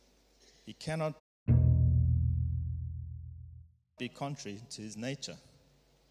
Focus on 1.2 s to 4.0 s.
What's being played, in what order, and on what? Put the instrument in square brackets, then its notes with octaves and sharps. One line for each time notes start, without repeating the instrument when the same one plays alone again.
[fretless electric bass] A#1 E2 B2 A#3